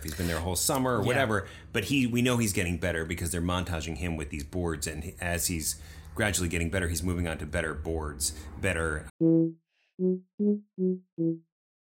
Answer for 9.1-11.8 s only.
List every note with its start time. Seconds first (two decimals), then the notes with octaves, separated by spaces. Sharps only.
9.20 E3
10.00 F#3
10.40 G#3
10.79 F#3
11.19 E3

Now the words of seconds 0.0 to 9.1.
If he's been there a whole summer or whatever, but he we know he's getting better because they're montaging him with these boards, and as he's gradually getting better, he's moving on to better boards, better.